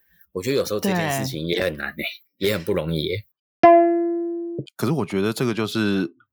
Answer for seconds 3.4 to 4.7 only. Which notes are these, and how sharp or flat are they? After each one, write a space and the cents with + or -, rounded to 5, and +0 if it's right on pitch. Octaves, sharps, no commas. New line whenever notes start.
F4 -45